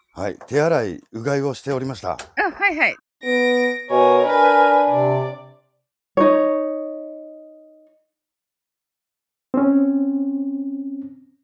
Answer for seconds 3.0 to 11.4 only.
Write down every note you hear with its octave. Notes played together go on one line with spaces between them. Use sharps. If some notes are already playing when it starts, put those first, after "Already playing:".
B3 A#6 D7
B2 A#4 C#5 G#5
D4 A#4 B4 G#5
C3 D5
D#4 C#5
C4 C#4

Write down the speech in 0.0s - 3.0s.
はい、手洗い、うがいをしておりました。あ、はいはい。